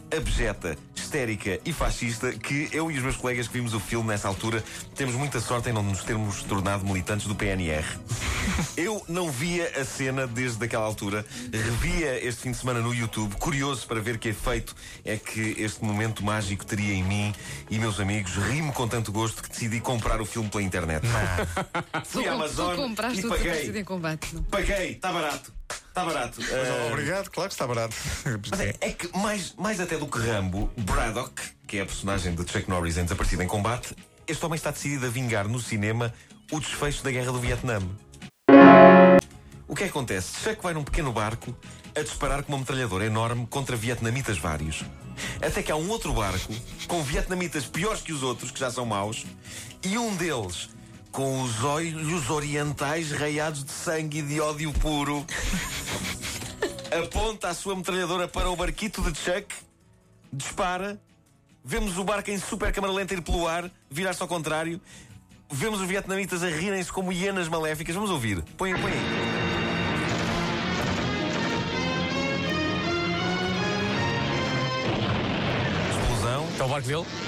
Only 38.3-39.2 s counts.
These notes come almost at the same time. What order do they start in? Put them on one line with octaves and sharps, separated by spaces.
C#3 C#4 F4 F#3 E4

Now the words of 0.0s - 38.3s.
abjeta, histérica e fascista que eu e os meus colegas que vimos o filme nessa altura temos muita sorte em não nos termos tornado militantes do PNR. Eu não via a cena desde aquela altura, revia este fim de semana no YouTube, curioso para ver que efeito é que este momento mágico teria em mim e meus amigos. Ri-me com tanto gosto que decidi comprar o filme pela internet. Fui à Amazon tu compraste e o Desaparecido em paguei. combate. não? Paguei, está barato. Está barato. Ah, Obrigado, claro que está barato. mas é, é que mais, mais até do que Rambo, Braddock, que é a personagem de Chuck Norris em Desaparecido em Combate, este homem está decidido a vingar no cinema o desfecho da Guerra do Vietnã.